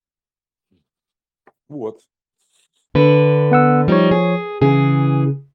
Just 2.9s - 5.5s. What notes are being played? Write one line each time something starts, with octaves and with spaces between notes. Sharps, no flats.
D3 B4
B3 F#5 E6
F3 G3 D#4 C#5
G#4
C#3 E3 G#4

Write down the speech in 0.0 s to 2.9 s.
Вот.